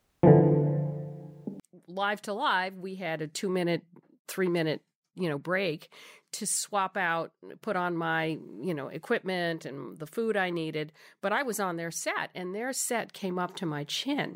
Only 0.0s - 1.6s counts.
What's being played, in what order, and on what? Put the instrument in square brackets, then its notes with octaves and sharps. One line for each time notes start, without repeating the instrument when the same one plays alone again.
[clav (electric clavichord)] D3 E3 F3